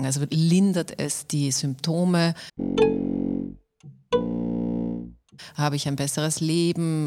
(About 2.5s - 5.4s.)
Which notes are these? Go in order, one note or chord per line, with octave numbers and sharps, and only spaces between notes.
F#1
A4 G#5
A#1 B4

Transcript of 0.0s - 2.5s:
Also lindert es die Symptome?